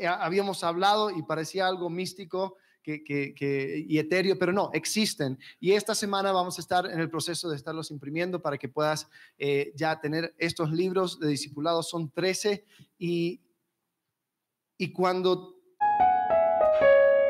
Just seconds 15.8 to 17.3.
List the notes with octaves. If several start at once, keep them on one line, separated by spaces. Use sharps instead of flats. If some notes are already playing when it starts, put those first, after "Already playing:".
Already playing: G#5
F#5
E5
D#5
C#5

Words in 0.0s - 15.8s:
habíamos hablado y parecía algo místico, que, que, que, y etéreo, pero no, existen. Y esta semana vamos a estar en el proceso de estarlos imprimiendo para que puedas eh, ya tener estos libros de discipulados. Son 13 y, y cuando